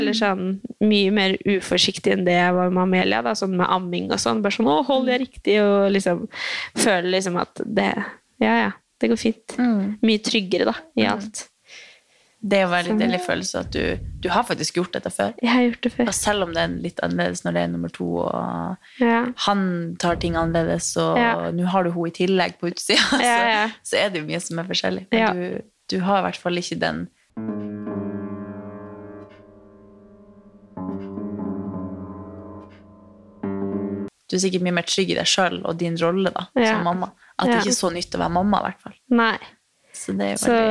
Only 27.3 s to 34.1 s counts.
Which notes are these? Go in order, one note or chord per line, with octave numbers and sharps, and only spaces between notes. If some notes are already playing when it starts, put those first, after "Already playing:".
A2
G#2
G#2
G2
F#2
G2
G#2
F#2
G2
G2
F#2
G2
G2
G#2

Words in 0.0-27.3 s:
eller sånn mye mer uforsiktig enn det jeg var med Amelia, da, sånn med amming og sånn. Bare sånn 'Å, holder jeg riktig?' og liksom føler liksom at det Ja, ja, det går fint. Mm. Mye tryggere, da, i alt. Det er jo veldig deilig følelse at du, du har faktisk gjort dette før. Jeg har gjort det før. Og selv om det er litt annerledes når det er nummer to, og Ja. han tar ting annerledes, og Ja. nå har du henne i tillegg på utsida, Ja, så, så er det jo mye som er forskjellig. Men du, du har i hvert fall ikke den